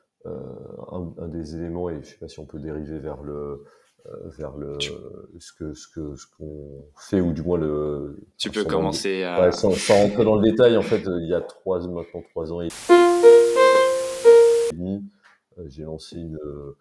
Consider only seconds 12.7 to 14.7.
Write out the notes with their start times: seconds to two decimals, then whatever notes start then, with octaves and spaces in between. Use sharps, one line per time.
12.89 F4
13.23 A#4
13.57 C5
14.24 A#4